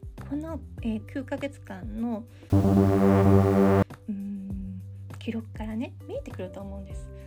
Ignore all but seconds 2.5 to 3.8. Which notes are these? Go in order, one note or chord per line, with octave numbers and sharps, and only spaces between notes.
G2
G2
G2
G2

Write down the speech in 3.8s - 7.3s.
うん記録からね見えてくると思うんです。